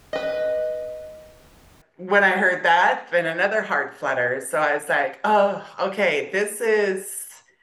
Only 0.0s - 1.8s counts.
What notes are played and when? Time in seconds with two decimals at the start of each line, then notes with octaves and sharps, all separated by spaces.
0.13 B4 D#5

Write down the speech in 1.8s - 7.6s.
when I heard that, then another heart flutter. So I was like, oh, okay, this is